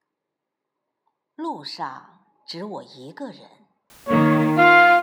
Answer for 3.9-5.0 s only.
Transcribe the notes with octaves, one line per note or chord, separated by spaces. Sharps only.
D#3 A#3 C#5
F4 F5